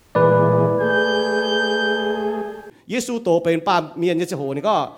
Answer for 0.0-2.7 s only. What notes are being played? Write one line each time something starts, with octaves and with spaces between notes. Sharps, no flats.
A#2 E3 G#3 B4 D5
A3 G#4 G6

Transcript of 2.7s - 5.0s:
เยซูโตเป็นป้าเมียนยจะโหนี่ก็